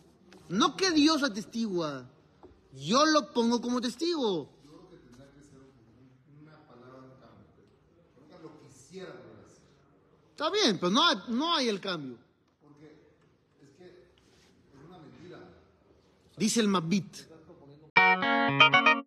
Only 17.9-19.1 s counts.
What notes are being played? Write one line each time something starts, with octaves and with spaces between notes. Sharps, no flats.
F#3 F#4 A#4
A#3 C#4
C#3
A#4 D#5
A#3 C#4 C#5 F#5
A#4 D#5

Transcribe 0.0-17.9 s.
no que Dios atestigua, yo lo pongo como testigo. A. Está bien, pero no no hay el cambio. Porque es que es una mentira. Dice el Mabit